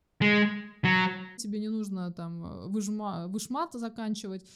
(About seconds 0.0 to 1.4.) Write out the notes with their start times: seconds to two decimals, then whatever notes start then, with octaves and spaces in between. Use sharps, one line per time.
0.22 G#3
0.85 F#3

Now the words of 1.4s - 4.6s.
тебе не нужно там выжма, вышмат заканчивать.